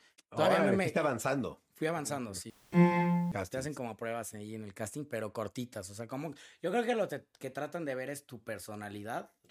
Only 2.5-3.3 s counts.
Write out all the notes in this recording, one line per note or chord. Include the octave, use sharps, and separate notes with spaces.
F3